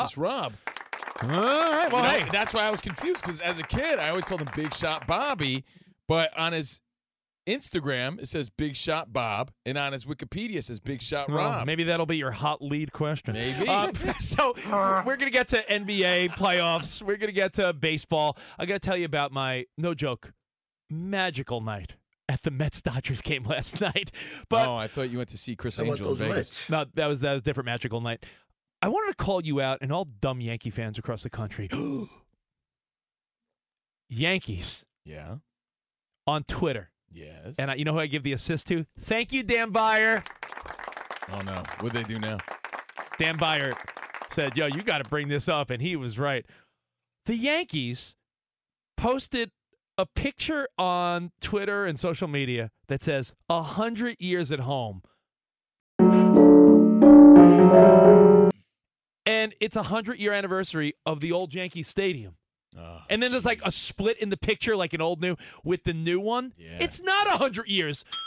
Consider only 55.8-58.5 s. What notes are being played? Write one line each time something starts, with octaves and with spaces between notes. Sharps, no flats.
F#3 A3
D4 F4 A4 C#5
A3
D4 F4 A4 C#5
F3 G#4
F#3
F#3 C#5 E5
G3
F#3 G#4